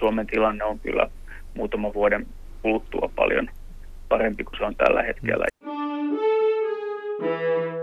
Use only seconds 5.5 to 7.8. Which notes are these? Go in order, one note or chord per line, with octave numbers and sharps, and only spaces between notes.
D4
A4
G#4
E3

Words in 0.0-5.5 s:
Suomen tilanne on kyllä muutaman vuoden kuluttua paljon parempi kuin se on tällä hetkellä